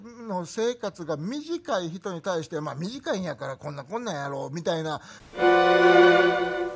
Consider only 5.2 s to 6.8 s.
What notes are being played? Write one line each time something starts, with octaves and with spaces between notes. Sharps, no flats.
F3 F4 F#4 B4 D5 F#5